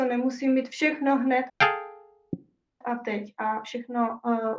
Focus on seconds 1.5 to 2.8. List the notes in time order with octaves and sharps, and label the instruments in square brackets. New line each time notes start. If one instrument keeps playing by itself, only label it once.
[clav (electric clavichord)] G#4 A4 F5 G5